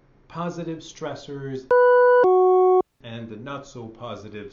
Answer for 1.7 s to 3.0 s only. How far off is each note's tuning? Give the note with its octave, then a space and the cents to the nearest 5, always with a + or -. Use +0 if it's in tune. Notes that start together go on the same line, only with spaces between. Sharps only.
B4 +0
F#4 -5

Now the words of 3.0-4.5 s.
and the not so positive